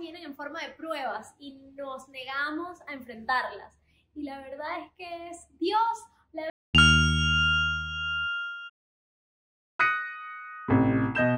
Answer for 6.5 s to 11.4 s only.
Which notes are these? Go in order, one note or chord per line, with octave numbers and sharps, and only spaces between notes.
D#2 F6 F7
D#6 F#6 A#6 C#7 D#7
A1 C3
B2 D#5 G6 E7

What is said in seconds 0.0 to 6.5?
vienen en forma de pruebas y nos negamos a enfrentarlas. Y la verdad es que es Dios la